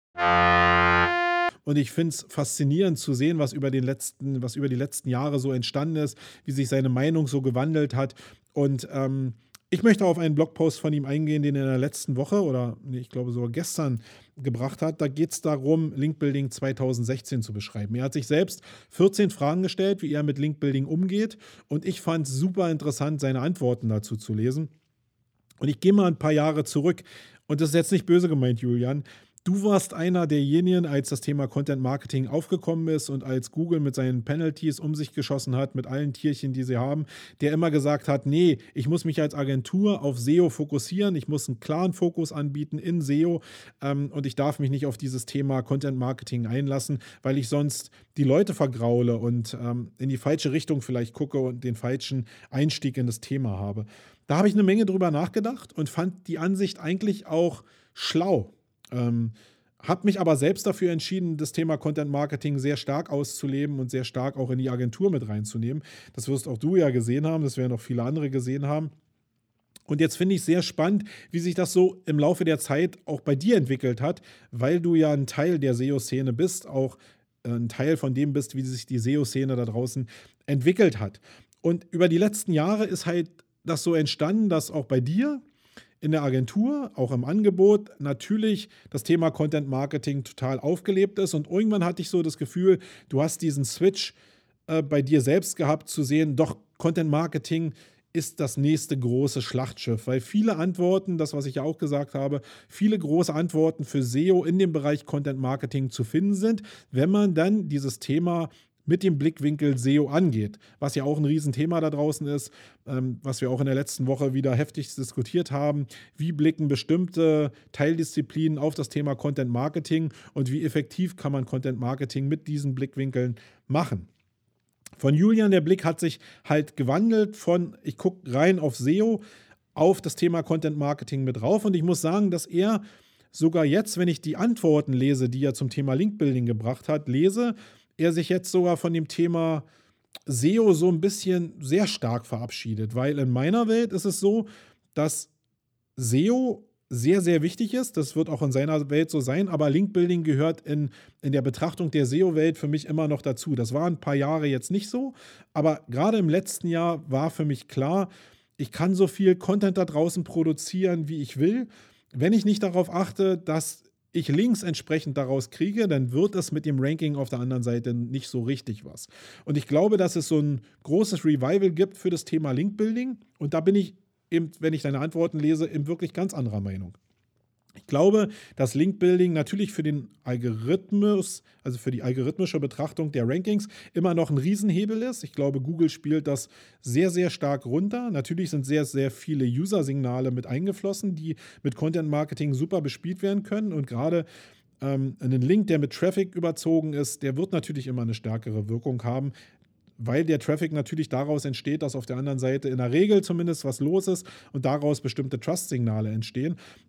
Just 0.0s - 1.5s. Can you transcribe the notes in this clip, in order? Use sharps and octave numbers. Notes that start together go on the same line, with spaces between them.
F2 F3 F4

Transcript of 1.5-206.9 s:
Und ich finde es faszinierend zu sehen, was über, den letzten, was über die letzten Jahre so entstanden ist, wie sich seine Meinung so gewandelt hat. Und ähm, ich möchte auf einen Blogpost von ihm eingehen, den er in der letzten Woche oder nee, ich glaube sogar gestern gebracht hat. Da geht es darum, Linkbuilding 2016 zu beschreiben. Er hat sich selbst 14 Fragen gestellt, wie er mit Linkbuilding umgeht. Und ich fand es super interessant, seine Antworten dazu zu lesen. Und ich gehe mal ein paar Jahre zurück. Und das ist jetzt nicht böse gemeint, Julian. Du warst einer derjenigen, als das Thema Content Marketing aufgekommen ist und als Google mit seinen Penalties um sich geschossen hat, mit allen Tierchen, die sie haben, der immer gesagt hat, nee, ich muss mich als Agentur auf SEO fokussieren, ich muss einen klaren Fokus anbieten in SEO ähm, und ich darf mich nicht auf dieses Thema Content Marketing einlassen, weil ich sonst die Leute vergraule und ähm, in die falsche Richtung vielleicht gucke und den falschen Einstieg in das Thema habe. Da habe ich eine Menge drüber nachgedacht und fand die Ansicht eigentlich auch schlau. Ähm, habe mich aber selbst dafür entschieden, das Thema Content Marketing sehr stark auszuleben und sehr stark auch in die Agentur mit reinzunehmen. Das wirst auch du ja gesehen haben, das werden auch viele andere gesehen haben. Und jetzt finde ich sehr spannend, wie sich das so im Laufe der Zeit auch bei dir entwickelt hat, weil du ja ein Teil der SEO-Szene bist, auch ein Teil von dem bist, wie sich die SEO-Szene da draußen entwickelt hat. Und über die letzten Jahre ist halt das so entstanden, dass auch bei dir in der Agentur, auch im Angebot, natürlich das Thema Content Marketing total aufgelebt ist. Und irgendwann hatte ich so das Gefühl, du hast diesen Switch äh, bei dir selbst gehabt, zu sehen, doch Content Marketing ist das nächste große Schlachtschiff, weil viele Antworten, das was ich ja auch gesagt habe, viele große Antworten für SEO in dem Bereich Content Marketing zu finden sind, wenn man dann dieses Thema mit dem Blickwinkel SEO angeht, was ja auch ein Riesenthema da draußen ist, ähm, was wir auch in der letzten Woche wieder heftig diskutiert haben. Wie blicken bestimmte Teildisziplinen auf das Thema Content Marketing und wie effektiv kann man Content Marketing mit diesen Blickwinkeln machen? Von Julian, der Blick hat sich halt gewandelt von, ich gucke rein auf SEO, auf das Thema Content Marketing mit drauf und ich muss sagen, dass er sogar jetzt, wenn ich die Antworten lese, die er zum Thema Linkbuilding gebracht hat, lese, er sich jetzt sogar von dem Thema SEO so ein bisschen sehr stark verabschiedet, weil in meiner Welt ist es so, dass SEO sehr, sehr wichtig ist. Das wird auch in seiner Welt so sein, aber Linkbuilding gehört in, in der Betrachtung der SEO-Welt für mich immer noch dazu. Das war ein paar Jahre jetzt nicht so, aber gerade im letzten Jahr war für mich klar, ich kann so viel Content da draußen produzieren, wie ich will, wenn ich nicht darauf achte, dass ich Links entsprechend daraus kriege, dann wird es mit dem Ranking auf der anderen Seite nicht so richtig was. Und ich glaube, dass es so ein großes Revival gibt für das Thema Linkbuilding. Und da bin ich eben, wenn ich deine Antworten lese, eben wirklich ganz anderer Meinung. Ich glaube, dass Link-Building natürlich für den Algorithmus, also für die algorithmische Betrachtung der Rankings, immer noch ein Riesenhebel ist. Ich glaube, Google spielt das sehr, sehr stark runter. Natürlich sind sehr, sehr viele User-Signale mit eingeflossen, die mit Content-Marketing super bespielt werden können. Und gerade ähm, einen Link, der mit Traffic überzogen ist, der wird natürlich immer eine stärkere Wirkung haben weil der Traffic natürlich daraus entsteht, dass auf der anderen Seite in der Regel zumindest was los ist und daraus bestimmte Trust-Signale entstehen.